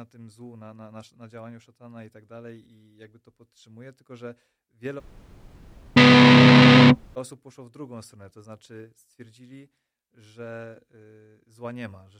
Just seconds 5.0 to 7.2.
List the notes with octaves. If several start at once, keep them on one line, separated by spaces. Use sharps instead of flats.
C#2 B3